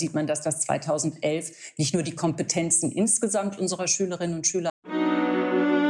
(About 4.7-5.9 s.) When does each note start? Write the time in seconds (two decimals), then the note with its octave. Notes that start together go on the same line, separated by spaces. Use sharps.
4.88 F#3 B3 D4 D#4
5.54 D4